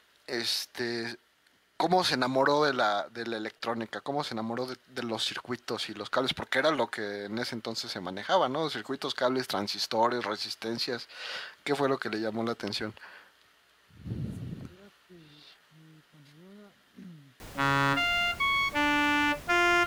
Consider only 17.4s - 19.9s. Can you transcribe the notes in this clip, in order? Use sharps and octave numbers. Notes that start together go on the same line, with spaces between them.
C#3
F5
C#6
D4
F4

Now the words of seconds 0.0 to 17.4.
este, cómo se enamoró de la, de la electrónica, cómo se enamoró de, de los circuitos y los cables, porque era lo que en ese entonces se manejaba, ¿no? Circuitos, cables, transistores, resistencias. ¿Qué fue lo que le llamó la atención? Sí, era que eh, cuando yo era,